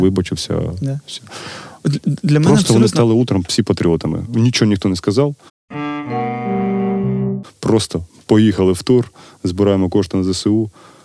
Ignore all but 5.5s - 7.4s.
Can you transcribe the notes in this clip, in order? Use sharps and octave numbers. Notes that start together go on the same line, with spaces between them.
D3
B2 A3 A#4 F#5
G3
C3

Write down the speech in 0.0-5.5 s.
вибачився. Да. Все. Для мене Просто абсолютно... вони стали утром всі патріотами. Нічого ніхто не сказав.